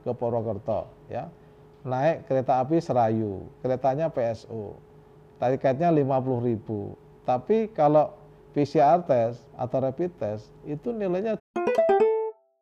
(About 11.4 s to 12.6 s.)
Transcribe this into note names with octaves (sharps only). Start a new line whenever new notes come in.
F4
B4
E5
G4
A4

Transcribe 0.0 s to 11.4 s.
ke Purwokerto ya naik kereta api Serayu keretanya PSO tiketnya 50.000 tapi kalau PCR test atau rapid test itu nilainya